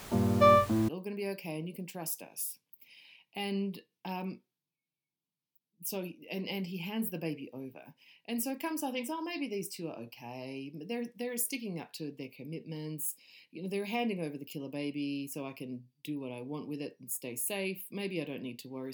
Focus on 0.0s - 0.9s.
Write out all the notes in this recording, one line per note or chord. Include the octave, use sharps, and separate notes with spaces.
G2 A#2
D5
A2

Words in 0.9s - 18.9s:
all going to be okay, and you can trust us." And um, so and and he hands the baby over, and so Kamsa thinks, oh, maybe these two are okay. They're they're sticking up to their commitments. You know, they're handing over the killer baby, so I can do what I want with it and stay safe. Maybe I don't need to worry